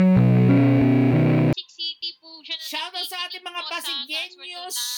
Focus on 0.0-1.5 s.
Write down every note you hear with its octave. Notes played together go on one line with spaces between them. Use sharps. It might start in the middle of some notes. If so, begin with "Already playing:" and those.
Already playing: F#3
B2
C#4
B2
D#3